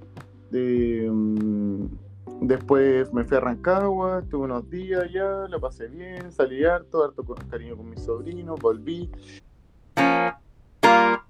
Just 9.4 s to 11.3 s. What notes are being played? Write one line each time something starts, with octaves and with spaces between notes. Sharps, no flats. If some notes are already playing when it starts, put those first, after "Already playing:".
F3 A#3 C#4
G3 A#3 F4 A#4